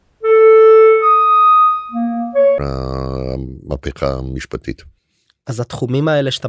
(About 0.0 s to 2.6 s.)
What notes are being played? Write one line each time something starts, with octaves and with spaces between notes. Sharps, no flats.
A4
D#6
A#3
C#5